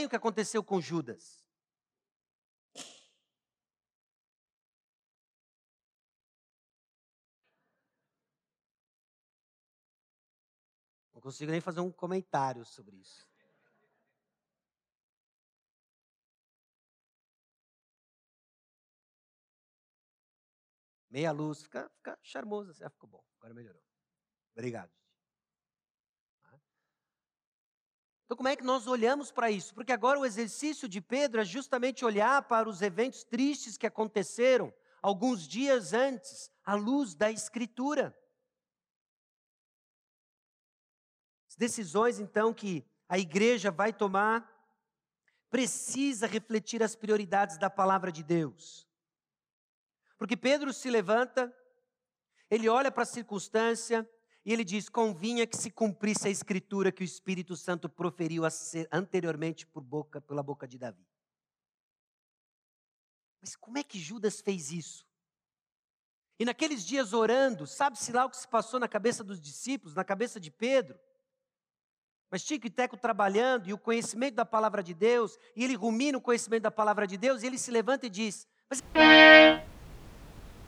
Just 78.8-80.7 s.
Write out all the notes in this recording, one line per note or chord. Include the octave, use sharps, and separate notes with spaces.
D#3 A#3 D#4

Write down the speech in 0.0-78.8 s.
o que aconteceu com Judas. Não consigo nem fazer um comentário sobre isso. Meia luz, fica, fica charmoso assim. Ah, ficou bom, agora melhorou. Obrigado. Tá? Então, como é que nós olhamos para isso? Porque agora o exercício de Pedro é justamente olhar para os eventos tristes que aconteceram alguns dias antes, à luz da Escritura. As decisões, então, que a igreja vai tomar, precisa refletir as prioridades da palavra de Deus. Porque Pedro se levanta, ele olha para a circunstância e ele diz: convinha que se cumprisse a escritura que o Espírito Santo proferiu anteriormente por boca, pela boca de Davi. Mas como é que Judas fez isso? E naqueles dias orando, sabe-se lá o que se passou na cabeça dos discípulos, na cabeça de Pedro? Mas Tico e Teco trabalhando e o conhecimento da palavra de Deus, e ele rumina o conhecimento da palavra de Deus, e ele se levanta e diz: Mas